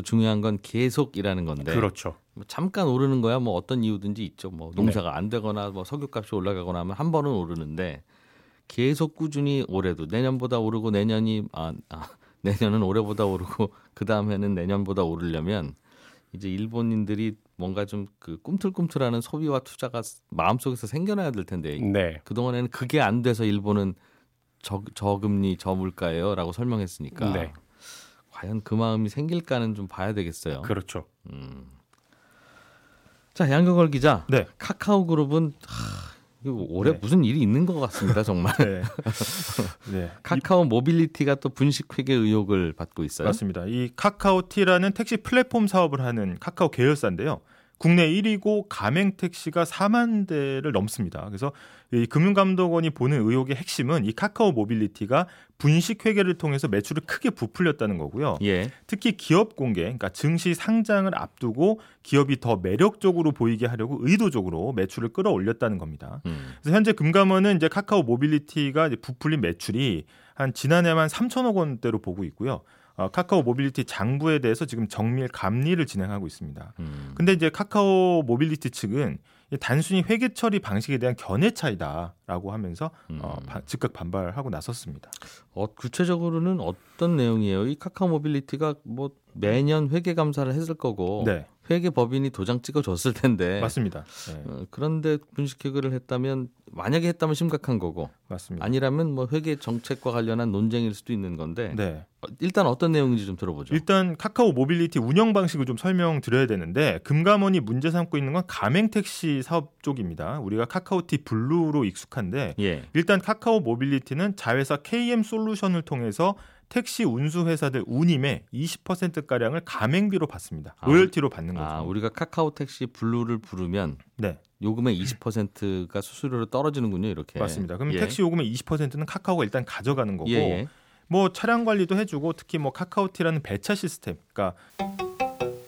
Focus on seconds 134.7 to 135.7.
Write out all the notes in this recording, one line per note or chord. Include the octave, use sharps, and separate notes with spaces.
G3
F#4
C4
B2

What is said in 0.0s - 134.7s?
중요한 건 계속이라는 건데 그렇죠. 뭐 잠깐 오르는 거야 뭐 어떤 이유든지 있죠. 뭐 농사가 안 되거나 뭐 석유값이 올라가거나 하면 한 번은 오르는데 계속 꾸준히 올해도 내년보다 오르고 내년이 아, 아 내년은 올해보다 오르고 그 다음에는 내년보다 오르려면 이제 일본인들이 뭔가 좀그 꿈틀꿈틀하는 소비와 투자가 마음속에서 생겨나야 될 텐데 네. 그 동안에는 그게 안 돼서 일본은 저, 저금리 저물가예요라고 설명했으니까 네. 과연 그 마음이 생길까는 좀 봐야 되겠어요. 그렇죠. 자 양효걸 기자, 네. 카카오 그룹은 하, 올해 네. 무슨 일이 있는 것 같습니다 정말. 네. 네. 카카오 모빌리티가 또 분식회계 의혹을 받고 있어요. 맞습니다. 이 카카오T라는 택시 플랫폼 사업을 하는 카카오 계열사인데요. 국내 1위고 가맹 택시가 4만 대를 넘습니다. 그래서 이 금융감독원이 보는 의혹의 핵심은 이 카카오 모빌리티가 분식 회계를 통해서 매출을 크게 부풀렸다는 거고요. 예. 특히 기업 공개, 그러니까 증시 상장을 앞두고 기업이 더 매력적으로 보이게 하려고 의도적으로 매출을 끌어올렸다는 겁니다. 음. 그래서 현재 금감원은 이제 카카오 모빌리티가 이제 부풀린 매출이 한 지난해만 3천억 원대로 보고 있고요. 어, 카카오 모빌리티 장부에 대해서 지금 정밀 감리를 진행하고 있습니다. 음. 근데 이제 카카오 모빌리티 측은 이 단순히 회계 처리 방식에 대한 견해 차이다라고 하면서 어, 바- 즉각 반발하고 나섰습니다. 어, 구체적으로는 어떤 내용이에요? 이 카카오 모빌리티가 뭐 매년 회계 감사를 했을 거고 네. 회계 법인이 도장 찍어줬을 텐데 맞습니다. 네, 어, 그런데 분식회계를 했다면 만약에 했다면 심각한 거고 맞습니다. 아니라면 뭐 회계 정책과 관련한 논쟁일 수도 있는 건데 네. 어, 일단 어떤 내용인지 좀 들어보죠. 일단 카카오 모빌리티 운영 방식을 좀 설명드려야 되는데 금감원이 문제 삼고 있는 건 가맹 택시 사업 쪽입니다. 우리가 카카오티 블루로 익숙한데 예. 일단 카카오 모빌리티는 자회사 KM 솔루션을 통해서 택시 운수 회사들 운임의 20% 가량을 가맹비로 받습니다. 아, 로열티로 받는 거죠. 아, 우리가 카카오 택시 블루를 부르면 네, 요금의 20%가 수수료로 떨어지는군요, 이렇게. 맞습니다. 그럼 예. 택시 요금의 20%는 카카오가 일단 가져가는 거고 예, 예. 뭐 차량 관리도 해주고 특히 뭐 카카오티라는 배차 시스템, 그러니까